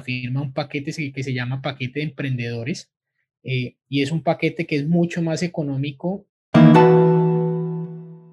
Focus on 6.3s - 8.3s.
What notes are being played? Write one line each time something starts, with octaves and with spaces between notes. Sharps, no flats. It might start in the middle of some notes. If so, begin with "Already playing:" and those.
D#3 E3 A#3 D#4 E4
E3 F#4 B4 F#5 A5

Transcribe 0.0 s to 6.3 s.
firma un paquete que se llama paquete de emprendedores eh, y es un paquete que es mucho más económico